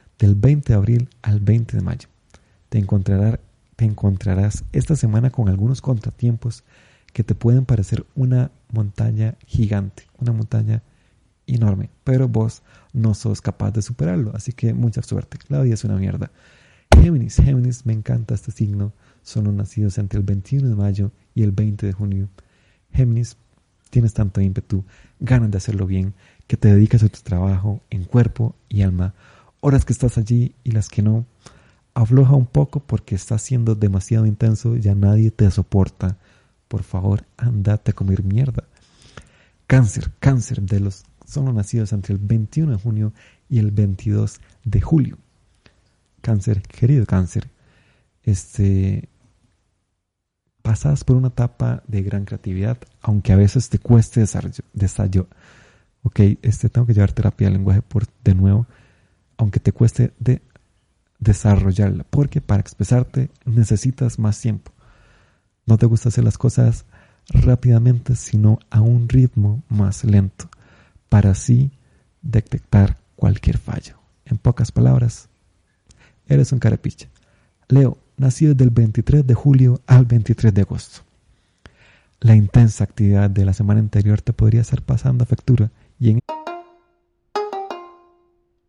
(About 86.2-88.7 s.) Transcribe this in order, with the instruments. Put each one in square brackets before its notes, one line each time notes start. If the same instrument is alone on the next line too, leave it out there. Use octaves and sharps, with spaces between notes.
[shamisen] D#4
F4
G#4
G4
F4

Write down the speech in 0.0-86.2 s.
del 20 de abril al 20 de mayo. Te, te encontrarás esta semana con algunos contratiempos que te pueden parecer una montaña gigante, una montaña enorme, pero vos no sos capaz de superarlo, así que mucha suerte. La vida es una mierda. Géminis, Géminis, me encanta este signo. Son los nacidos entre el 21 de mayo y el 20 de junio. Géminis, tienes tanto ímpetu, ganas de hacerlo bien, que te dedicas a tu trabajo en cuerpo y alma. Horas que estás allí y las que no, afloja un poco porque estás siendo demasiado intenso, ya nadie te soporta. Por favor, andate a comer mierda. Cáncer, cáncer de los son los nacidos entre el 21 de junio y el 22 de julio. Cáncer, querido cáncer, este pasas por una etapa de gran creatividad, aunque a veces te cueste desarrollo, Ok, este, tengo que llevar terapia de lenguaje por, de nuevo, aunque te cueste de desarrollarla, porque para expresarte necesitas más tiempo. No te gusta hacer las cosas rápidamente, sino a un ritmo más lento, para así detectar cualquier fallo. En pocas palabras, eres un carapicha. Leo, nacido del 23 de julio al 23 de agosto. La intensa actividad de la semana anterior te podría estar pasando a factura y en